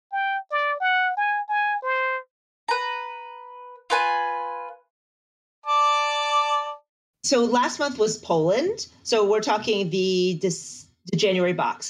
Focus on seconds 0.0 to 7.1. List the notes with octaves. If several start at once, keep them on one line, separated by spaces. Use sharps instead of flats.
G5
D5
F#5
G#5
G#5
C5
B4 A#5
F4 B4 G#5
D5 A5 D6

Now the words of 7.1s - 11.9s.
So last month was Poland. So we're talking the this the January box.